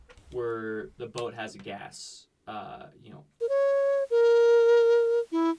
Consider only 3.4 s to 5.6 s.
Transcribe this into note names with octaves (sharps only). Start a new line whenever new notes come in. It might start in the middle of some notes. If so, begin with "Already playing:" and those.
A#4
C#5
A#4
E4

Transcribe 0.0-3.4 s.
were the boat has a gas. Uh, you know,